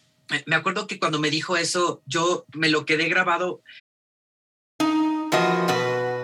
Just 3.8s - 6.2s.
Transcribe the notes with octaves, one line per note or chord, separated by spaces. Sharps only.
D#4
E3 F3 A#3 F#4 D#5
B2 F#4 B4